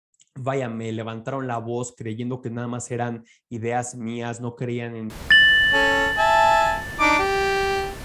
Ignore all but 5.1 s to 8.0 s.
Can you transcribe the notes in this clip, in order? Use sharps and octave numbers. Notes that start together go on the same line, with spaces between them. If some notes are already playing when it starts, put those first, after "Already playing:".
A6 F#7
C#4 A4
E5 G#5 A5
D4 D#4 D6
G4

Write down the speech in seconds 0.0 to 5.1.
vaya, me levantaron la voz creyendo que nada más eran ideas mías, no creían en